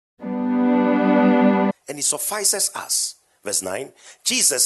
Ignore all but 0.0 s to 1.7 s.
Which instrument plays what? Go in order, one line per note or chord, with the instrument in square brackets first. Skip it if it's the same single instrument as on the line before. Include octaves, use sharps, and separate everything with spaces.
[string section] G3 B3 D4